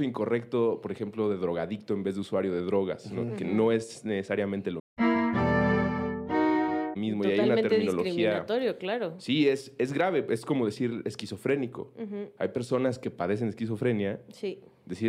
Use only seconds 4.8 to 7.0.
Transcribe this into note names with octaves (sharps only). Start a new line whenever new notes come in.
A#3 E4
E2 B2 G3 A4 D5
D#4 F#4 A#4